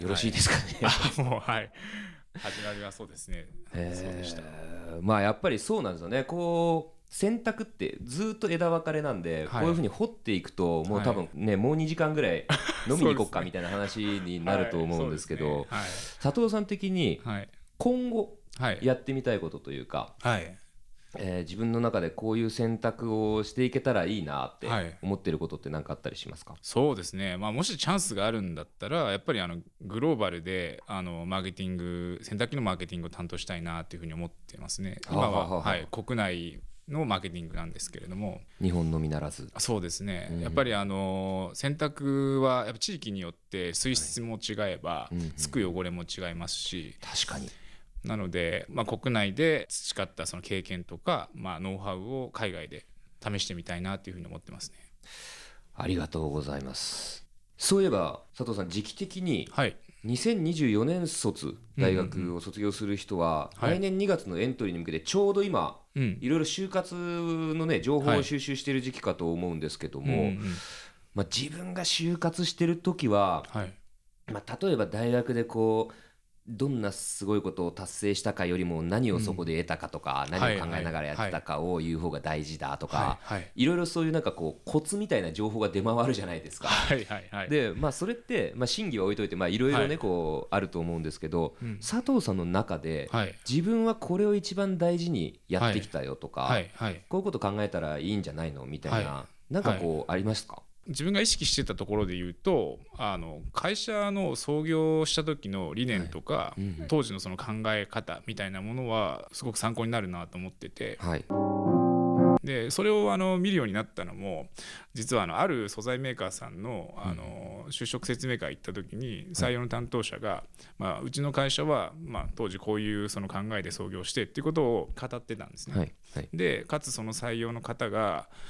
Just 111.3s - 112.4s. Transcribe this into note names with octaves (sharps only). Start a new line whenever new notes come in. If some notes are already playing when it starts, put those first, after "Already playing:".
Already playing: G#2 G3 C#4
A#2 F3 C4
A#2 F3 C4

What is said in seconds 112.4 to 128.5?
でそれをあの見るようになったのも実はあのある素材メーカーさんのあの就職説明会行った時に採用の担当者が、まあ、うちの会社は、まあ、当時こういうその考えで創業してっていうことを語ってたんですね。はい。はい。でかつその採用の方が